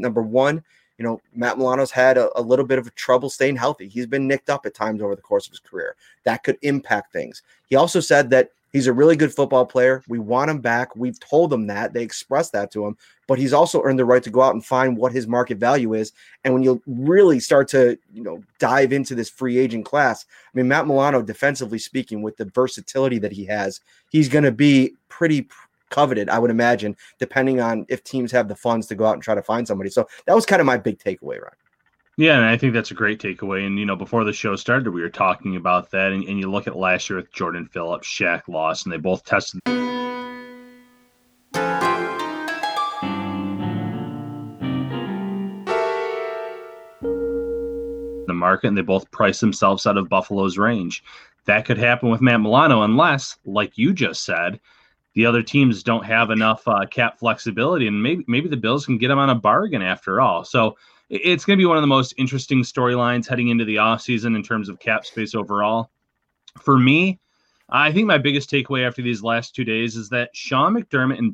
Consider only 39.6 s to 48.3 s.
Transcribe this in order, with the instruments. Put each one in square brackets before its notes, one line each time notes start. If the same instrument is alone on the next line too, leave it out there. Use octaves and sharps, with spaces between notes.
[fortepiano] B3
[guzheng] F3 A4 B4 [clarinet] C#4
[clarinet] F4 [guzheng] G4 E5 G5
[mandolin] D#4
E4
G#5
D6
[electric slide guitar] G2 F#3 C#4 D4 E4 C5
A2 D3 F3 F#3
A#2 D3
F#2 C3 D#4 D5
B3 F4 G#4 A#4
G3 A3
[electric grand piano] F#4 G4 A4 A#4 E5
[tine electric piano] B1 C#4 A#4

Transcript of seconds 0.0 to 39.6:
Number one you know, Matt Milano's had a, a, little bit of trouble staying healthy. He's been nicked up at times over the course of his career. That could impact things. He also said that he's a really good football player. We want him back. We've told him that. They expressed that to him, but he's also earned the right to go out and find what his market value is. And when you really start to, you know, dive into this free agent class, I mean, Matt Milano, defensively speaking, with the versatility that he has, he's going to be pretty coveted, I would imagine, depending on if teams have the funds to go out and try to find somebody. So that was kind of my big takeaway, right? Yeah, and I think that's a great takeaway. And you know, before the show started, we were talking about that. And, and you look at last year with Jordan Phillips, Shaq Lawson, they both tested